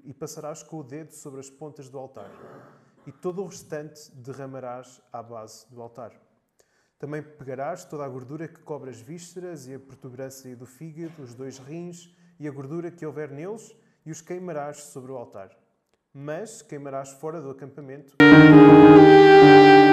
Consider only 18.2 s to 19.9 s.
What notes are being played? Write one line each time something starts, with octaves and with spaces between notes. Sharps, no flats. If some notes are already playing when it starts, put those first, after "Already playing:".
Already playing: D3 A#4
D#3
D3 G#4
D#3
D#3
G4
D3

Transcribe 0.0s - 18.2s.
e passarás com o dedo sobre as pontas do altar, e todo o restante derramarás à base do altar. Também pegarás toda a gordura que cobre as vísceras e a protuberância do fígado, os dois rins e a gordura que houver neles, e os queimarás sobre o altar. Mas queimarás fora do acampamento